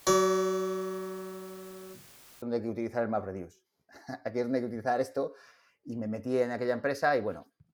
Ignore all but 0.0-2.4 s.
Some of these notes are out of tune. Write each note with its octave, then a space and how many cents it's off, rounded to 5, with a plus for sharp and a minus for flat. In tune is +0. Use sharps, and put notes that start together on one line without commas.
F#3 +25 D5 -35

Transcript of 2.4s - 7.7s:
donde hay que utilizar el MapReduce. Aquí es donde hay que utilizar esto y me metí en aquella empresa y bueno,